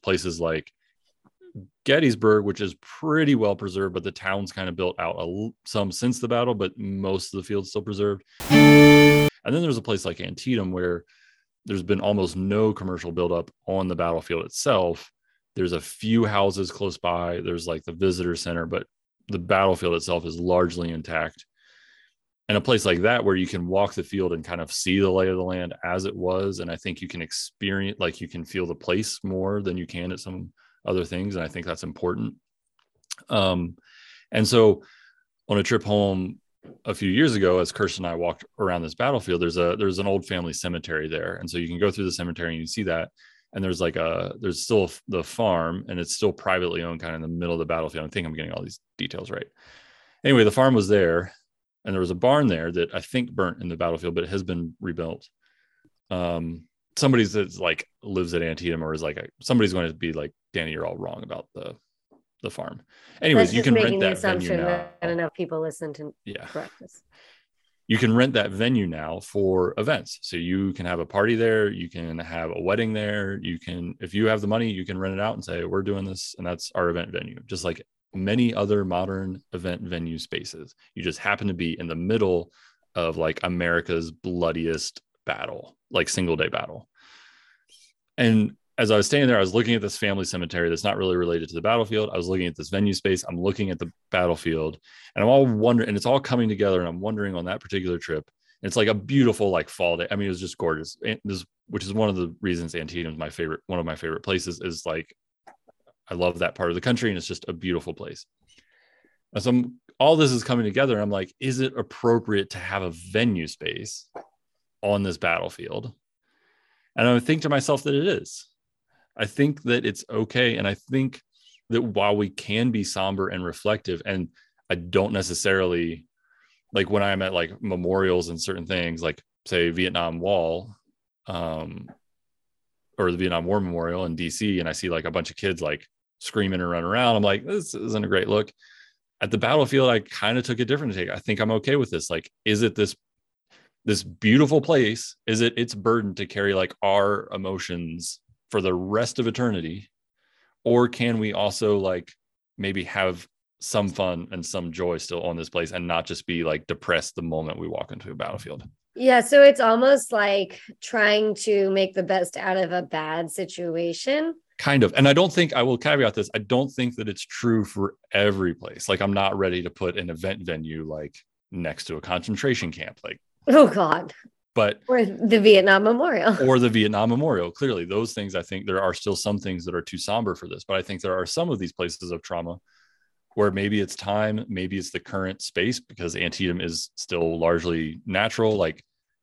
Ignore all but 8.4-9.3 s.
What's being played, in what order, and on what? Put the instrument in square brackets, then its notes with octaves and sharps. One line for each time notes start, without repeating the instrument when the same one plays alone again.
[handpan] D3 A3 [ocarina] D4 [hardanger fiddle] A4 D5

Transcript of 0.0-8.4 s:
places like Gettysburg, which is pretty well preserved, but the town's kind of built out a, some since the battle, but most of the field's still preserved.